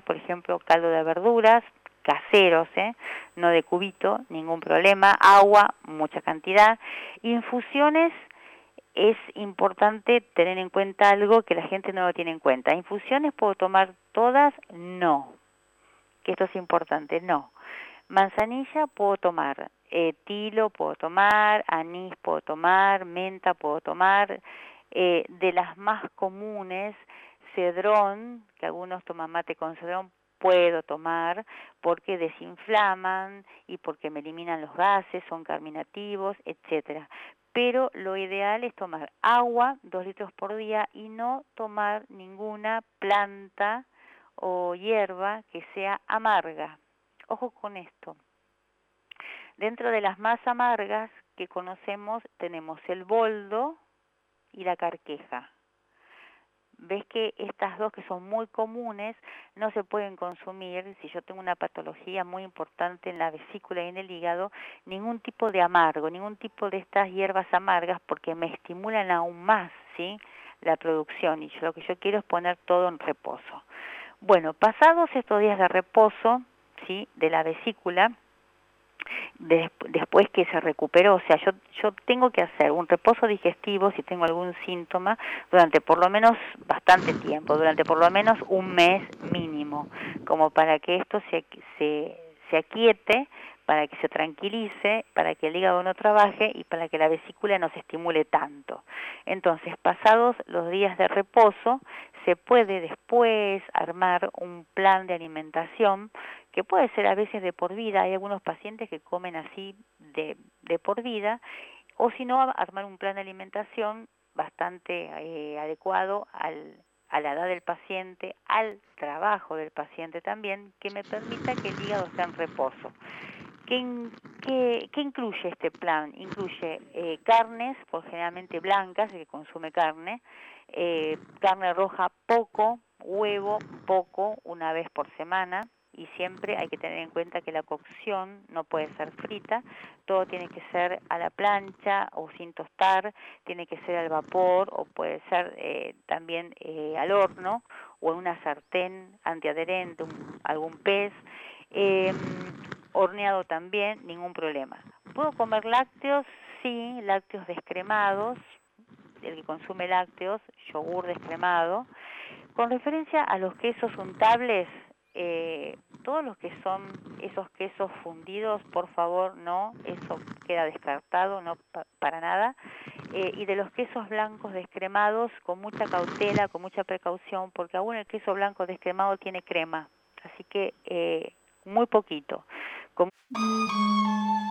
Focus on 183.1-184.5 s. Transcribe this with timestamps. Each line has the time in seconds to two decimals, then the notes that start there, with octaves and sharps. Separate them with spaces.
183.31 C4
183.36 A3 D#6
183.68 F#3
183.72 G#3 C#6
184.08 A5